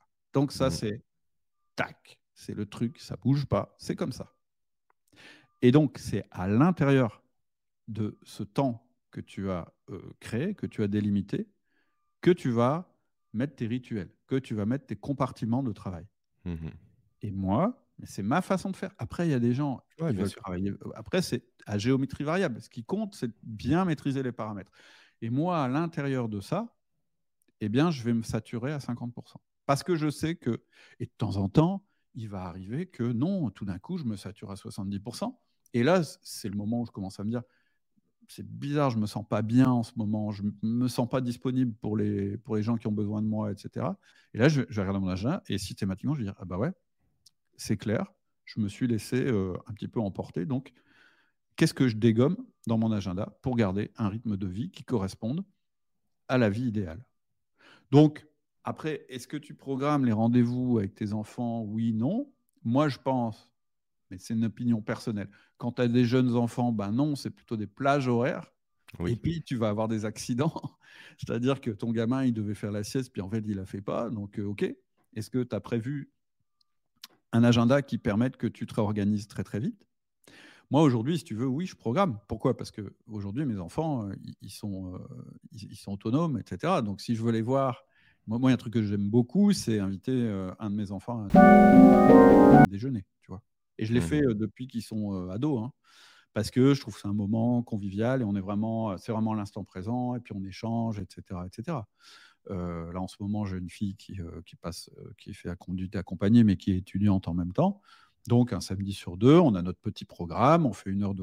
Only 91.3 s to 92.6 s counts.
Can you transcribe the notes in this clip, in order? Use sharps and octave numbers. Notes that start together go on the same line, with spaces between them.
F#3 G#3 B3 D5 F#5
F#3 C4
D#5
C4 C#4 A#4 C5
D4 G#4 C5
D3 A#3 F#5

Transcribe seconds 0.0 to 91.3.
Donc ça, mmh. c'est tac, c'est le truc, ça bouge pas, c'est comme ça. Et donc, c'est à l'intérieur de ce temps que tu as euh, créé, que tu as délimité, que tu vas mettre tes rituels, que tu vas mettre tes compartiments de travail. Mmh Et moi, c'est ma façon de faire. Après, il y a des gens qui veulent travailler. Après, c'est à géométrie variable. Ce qui compte, c'est bien maîtriser les paramètres. Et moi, à l'intérieur de ça, eh bien, je vais me saturer à 50%. Parce que je sais que, et de temps en temps, il va arriver que non, tout d'un coup, je me sature à 70%. Et là, c'est le moment où je commence à me dire, c'est bizarre, je me sens pas bien en ce moment, je me sens pas disponible pour les, pour les gens qui ont besoin de moi, etc. Et là, je, je vais regarder mon agenda et systématiquement, je vais dire, ah bah ouais, c'est clair, je me suis laissé euh, un petit peu emporter. Donc, qu'est-ce que je dégomme dans mon agenda pour garder un rythme de vie qui corresponde à la vie idéale? Donc, après, est-ce que tu programmes les rendez-vous avec tes enfants? Oui, non. Moi, je pense, mais c'est une opinion personnelle. Quand tu as des jeunes enfants, ben non, c'est plutôt des plages horaires. Et puis, tu vas avoir des accidents. C'est-à-dire que ton gamin, il devait faire la sieste, puis en fait, il ne la fait pas. Donc, euh, OK. Est-ce que tu as prévu un agenda qui permette que tu te réorganises très, très vite Moi, aujourd'hui, si tu veux, oui, je programme. Pourquoi? Parce que aujourd'hui, mes enfants, euh, ils, sont, euh, ils, sont autonomes, etc. Donc, si je veux les voir moi, moi, un truc que j'aime beaucoup, c'est inviter euh, un de mes enfants à